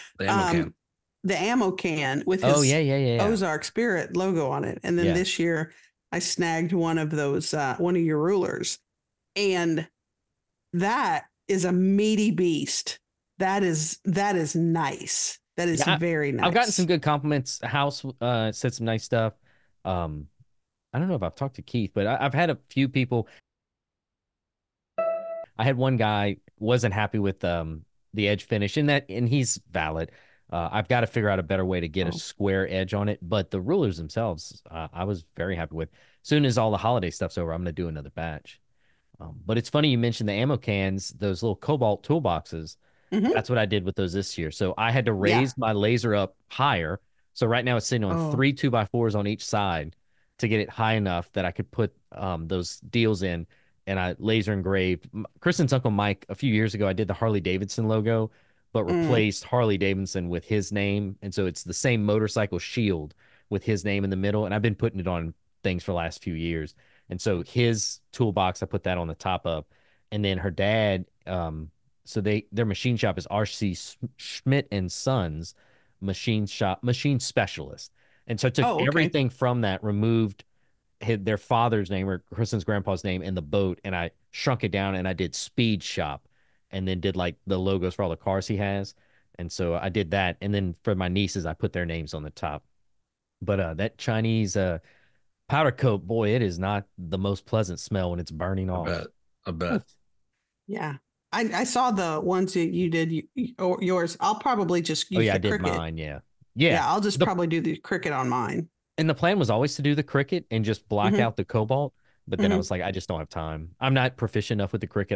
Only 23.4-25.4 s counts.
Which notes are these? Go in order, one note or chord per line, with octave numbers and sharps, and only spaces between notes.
E5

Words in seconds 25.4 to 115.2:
I had one guy wasn't happy with um, the edge finish, and that and he's valid. Uh, I've got to figure out a better way to get Oh. a square edge on it. But the rulers themselves, uh, I was very happy with. Soon as all the holiday stuff's over, I'm going to do another batch. Um, but it's funny you mentioned the ammo cans, those little cobalt toolboxes. Mhm. That's what I did with those this year. So I had to Yeah. raise my laser up higher. So right now it's sitting on Oh. three two by fours on each side to get it high enough that I could put um, those deals in. And I laser engraved. Kristen's uncle Mike a few years ago. I did the Harley Davidson logo, but Mm. replaced Harley Davidson with his name, and so it's the same motorcycle shield with his name in the middle. And I've been putting it on things for the last few years. And so his toolbox, I put that on the top of, and then her dad. Um, so they their machine shop is RC Schmidt and Sons machine shop machine specialist. And so I took Oh, okay. everything from that, removed his, their father's name or Kristen's grandpa's name in the boat, and I shrunk it down and I did Speed Shop, and then did like the logos for all the cars he has. And so I did that, and then for my nieces, I put their names on the top. But uh, that Chinese uh, powder coat, boy, it is not the most pleasant smell when it's burning I off. bet. I bet. Yeah. I, I saw the ones that you did, you, you- or yours. I'll probably just use Oh yeah, the I did Cricut. mine. Yeah, Yeah. yeah. I'll just The- probably do the Cricut on mine. and the plan was always to do the Cricut and just black Mhm. out the cobalt. But then I Mhm. was like, I just don't have time. I'm not proficient enough with the Cricut.